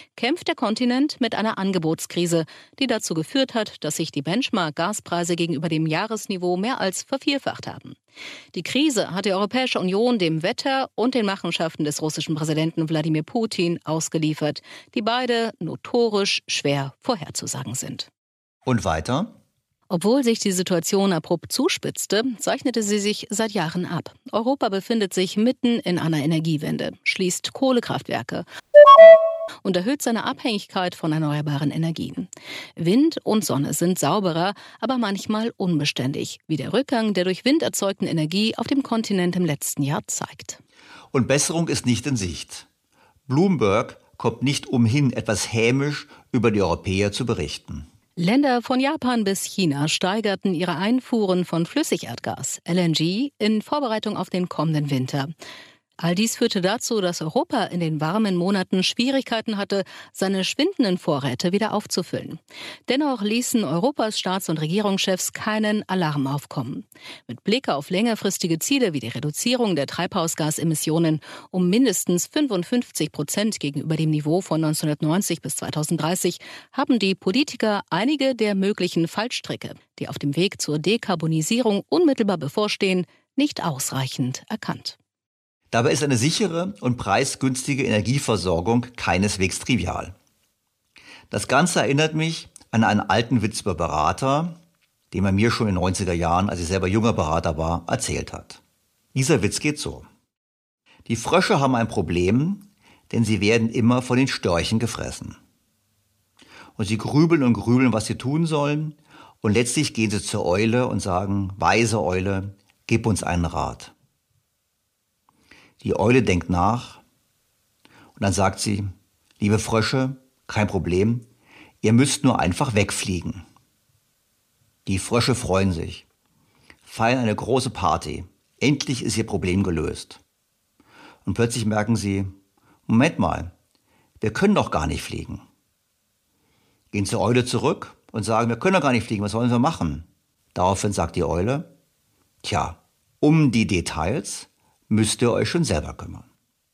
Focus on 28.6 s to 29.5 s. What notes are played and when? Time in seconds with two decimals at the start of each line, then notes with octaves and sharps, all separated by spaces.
28.75 D5
28.86 C#6
28.97 E5